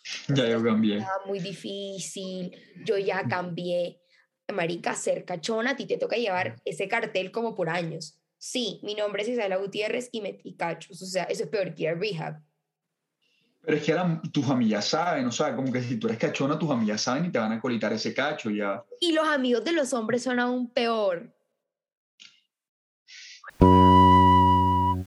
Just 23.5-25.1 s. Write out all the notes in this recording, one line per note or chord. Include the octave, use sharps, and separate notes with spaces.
F#2 B5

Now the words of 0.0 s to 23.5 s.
Ya yo cambié. estaba muy difícil, yo ya cambié. Marica, ser cachona, a ti te toca llevar ese cartel como por años. Sí, mi nombre es Isabela Gutiérrez y metí cachos. O sea, eso es peor que ir a rehab. Pero es que la- tus amigas saben, o sea, como que si tú eres cachona, tus amigas saben y te van a colitar ese cacho ya. Y los amigos de los hombres son aún peor.